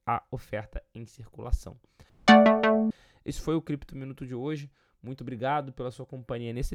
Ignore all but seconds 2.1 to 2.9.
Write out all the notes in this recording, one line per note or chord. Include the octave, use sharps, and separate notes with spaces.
A3 D5 F#5
A3
A3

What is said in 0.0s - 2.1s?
a oferta em circulação.